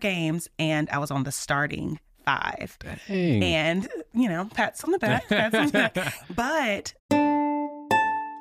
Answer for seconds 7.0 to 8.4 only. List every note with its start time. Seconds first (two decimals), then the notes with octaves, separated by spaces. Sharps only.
7.11 D4
7.91 A5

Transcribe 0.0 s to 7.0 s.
games, and I was on the starting five. Dang. And, you know, pats on the back, pats on the back. But